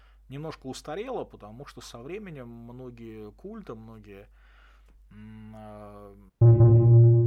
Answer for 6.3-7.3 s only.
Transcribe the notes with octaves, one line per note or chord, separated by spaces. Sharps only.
A#2
A#2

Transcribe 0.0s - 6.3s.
немножко устарела, потому что со временем многие культы, многие а,